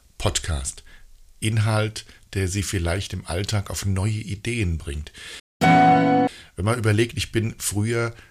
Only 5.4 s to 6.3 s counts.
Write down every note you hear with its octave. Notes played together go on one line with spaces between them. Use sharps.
A#2 E3 B3 C#4 F#5